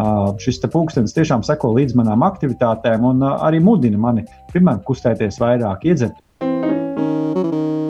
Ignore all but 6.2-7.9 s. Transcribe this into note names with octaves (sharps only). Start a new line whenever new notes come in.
E3 C4
D#4
C#4
D#3 C#4
F#3
E3
D#3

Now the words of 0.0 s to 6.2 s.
šis pulkstenis tiešām seko līdz manām aktivitātēm un arī mudina mani, piemēram, kustēties vairāk, iedzert